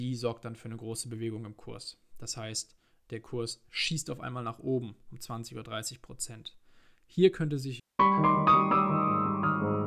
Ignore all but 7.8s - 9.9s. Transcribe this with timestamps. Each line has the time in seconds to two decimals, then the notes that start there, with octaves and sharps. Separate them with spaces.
7.99 G3 B5 C#6
8.17 D#3
8.24 C6 D6
8.35 D#3
8.47 C#6 D#6
8.53 G3
8.71 G3 D6 E6
8.89 D#3
9.07 G#2
9.25 G3
9.43 D#3 D#6 F6
9.61 G#2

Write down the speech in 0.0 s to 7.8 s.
die sorgt dann für eine große Bewegung im Kurs. Das heißt, der Kurs schießt auf einmal nach oben um 20 oder 30 Prozent. Hier könnte sich